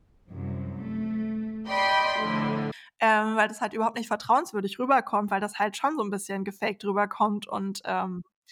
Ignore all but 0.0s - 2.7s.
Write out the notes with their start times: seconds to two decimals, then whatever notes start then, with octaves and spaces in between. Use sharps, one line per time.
0.29 C2 F#2
0.79 A3
1.68 D5 D#5 G5 B5 C6
2.20 A2 D3 F3